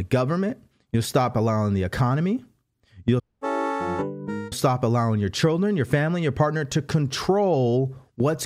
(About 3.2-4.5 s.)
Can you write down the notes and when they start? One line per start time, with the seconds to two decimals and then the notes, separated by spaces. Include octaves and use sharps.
3.43 C#4 E4 G4 A4 C#5
3.80 F#2 F3 F4
3.98 D3 G3 B4
4.28 G#2 A#4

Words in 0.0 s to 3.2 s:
the government, you'll stop allowing the economy, you'll